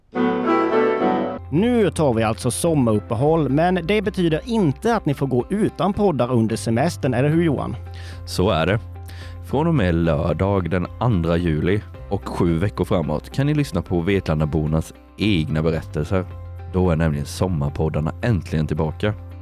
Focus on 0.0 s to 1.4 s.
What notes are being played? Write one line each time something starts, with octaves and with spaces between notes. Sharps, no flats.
A2 F#3 B3
B2 A3 E4 G4
B2 A3 D4 A4
G2 D3 F#3 B3 E4